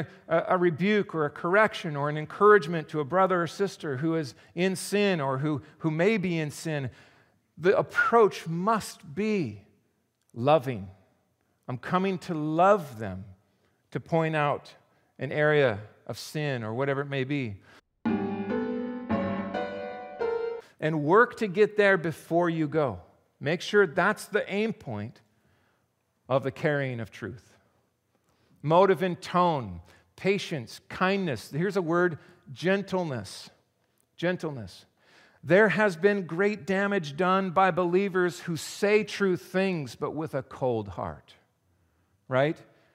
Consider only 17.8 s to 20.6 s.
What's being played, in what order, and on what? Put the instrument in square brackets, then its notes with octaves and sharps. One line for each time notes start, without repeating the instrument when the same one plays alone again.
[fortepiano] G#2 G3
B3 C4 A4
G#1 G2 C#5
B4 C5 D5 F#5
A4 A#4 C5